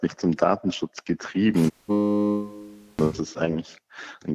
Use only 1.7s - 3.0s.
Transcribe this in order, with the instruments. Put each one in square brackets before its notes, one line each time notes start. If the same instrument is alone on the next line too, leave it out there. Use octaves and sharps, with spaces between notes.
[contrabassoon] G#2